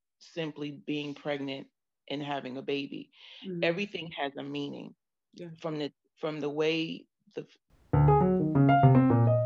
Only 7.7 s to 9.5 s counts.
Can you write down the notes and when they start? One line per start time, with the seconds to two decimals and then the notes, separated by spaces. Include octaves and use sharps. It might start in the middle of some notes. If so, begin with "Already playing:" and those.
7.93 D2
8.08 G#4
8.21 F#3
8.39 D#3
8.55 C#3
8.69 F5
8.83 C3
8.95 C4
9.10 A#2
9.27 D#5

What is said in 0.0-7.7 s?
simply being pregnant and having a baby. Mm-hmm. Everything has a meaning. Yeah. From the from the way the